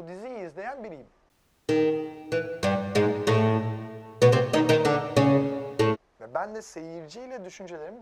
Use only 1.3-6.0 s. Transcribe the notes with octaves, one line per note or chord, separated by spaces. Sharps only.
D#3
E3
G2 G3
G#2 G#3
A2 A3
B2 B3
C3 C4
D#3 D#4
D#3 D#4
D3 D4
C#3 C#4
A2 A3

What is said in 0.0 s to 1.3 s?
bu diziyi izleyen biriyim.